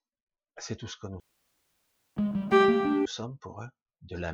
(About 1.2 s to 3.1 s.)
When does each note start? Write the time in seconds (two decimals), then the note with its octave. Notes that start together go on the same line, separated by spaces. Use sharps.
2.18 G#3
2.35 G3
2.51 A3 G4
2.68 A#3
2.85 D4